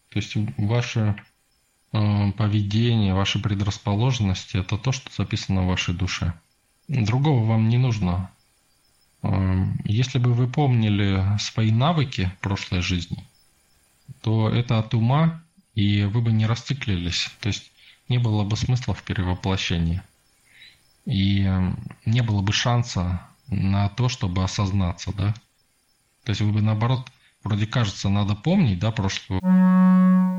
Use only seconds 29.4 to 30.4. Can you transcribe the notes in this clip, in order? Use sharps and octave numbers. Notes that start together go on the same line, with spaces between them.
F#3